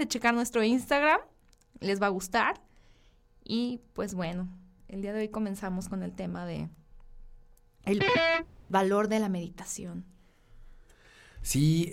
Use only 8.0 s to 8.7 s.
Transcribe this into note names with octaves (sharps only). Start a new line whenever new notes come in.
G4
B4
E4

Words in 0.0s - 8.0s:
de checar nuestro Instagram, les va a gustar. Y pues bueno, el día de hoy comenzamos con el tema de el